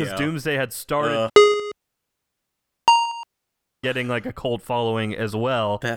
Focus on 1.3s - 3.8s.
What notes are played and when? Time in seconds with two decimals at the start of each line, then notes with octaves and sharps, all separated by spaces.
1.36 G#4
2.88 A#5